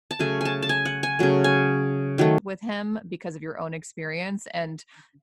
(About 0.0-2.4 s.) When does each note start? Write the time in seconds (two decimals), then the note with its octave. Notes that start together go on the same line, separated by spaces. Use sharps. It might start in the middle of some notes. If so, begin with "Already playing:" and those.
0.11 A5
0.19 C#3 F#3 A3 G#5
0.41 G#5 A5
0.62 A5
0.69 G#5
0.85 F#5
1.03 G#5
1.19 C#3 F#3 A3
1.44 G#5
2.18 D#3 F#3 A3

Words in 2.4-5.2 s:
with him because of your own experience, and mm-hmm.